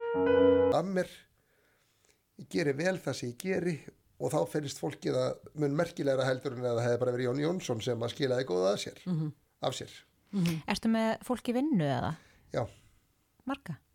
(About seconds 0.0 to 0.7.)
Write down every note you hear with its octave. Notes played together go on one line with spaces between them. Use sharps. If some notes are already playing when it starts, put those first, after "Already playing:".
Already playing: A#4
F#2
B4
F#2